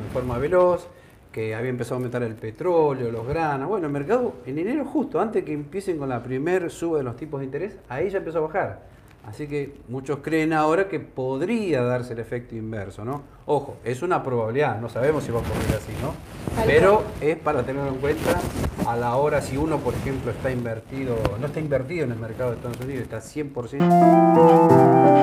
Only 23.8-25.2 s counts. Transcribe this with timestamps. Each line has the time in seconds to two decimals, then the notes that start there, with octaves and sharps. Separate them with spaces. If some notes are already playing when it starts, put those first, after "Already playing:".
Already playing: F3
23.90 F5
24.02 E4
24.13 G5
24.35 E3 A#5
24.43 A5
24.49 G5
24.57 A5
24.69 C3 A5
24.78 G5
24.85 F5
24.93 G5
25.04 D4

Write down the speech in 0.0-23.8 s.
de forma veloz, que había empezado a aumentar el petróleo, los granos. Bueno, el mercado en enero justo, antes que empiecen con la primer suba de los tipos de interés, ahí ya empezó a bajar. Así que muchos creen ahora que podría darse el efecto inverso, ¿no? Ojo, es una probabilidad, no sabemos si va a ocurrir así, ¿no? Pero es para tenerlo en cuenta a la hora si uno, por ejemplo, está invertido, no está invertido en el mercado de Estados Unidos, está 100%